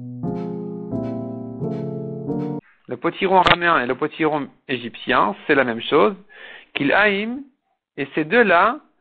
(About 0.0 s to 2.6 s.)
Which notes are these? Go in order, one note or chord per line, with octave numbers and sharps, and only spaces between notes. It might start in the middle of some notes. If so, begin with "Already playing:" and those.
Already playing: B2
F3 G#3 C4
A#2 G3 C4 E4
C#3 F3 A3
D3 F#3 A#3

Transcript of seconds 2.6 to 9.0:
Le potiron araméen et le potiron égyptien, c'est la même chose. Qu'il et ces deux-là,